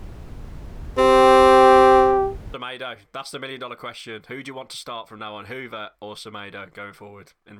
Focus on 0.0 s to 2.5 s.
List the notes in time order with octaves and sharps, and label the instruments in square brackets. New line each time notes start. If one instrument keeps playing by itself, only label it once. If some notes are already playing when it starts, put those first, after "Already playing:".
[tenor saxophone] C4 [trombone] G4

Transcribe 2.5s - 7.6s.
or Semedo? That's the million dollar question. Who do you want to start from now on, Hoever or Semedo, going forward in